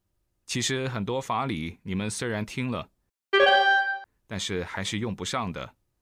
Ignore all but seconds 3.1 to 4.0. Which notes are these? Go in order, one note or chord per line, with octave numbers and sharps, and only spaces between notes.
G4
C#5
G5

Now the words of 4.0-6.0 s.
但是还是用不上的，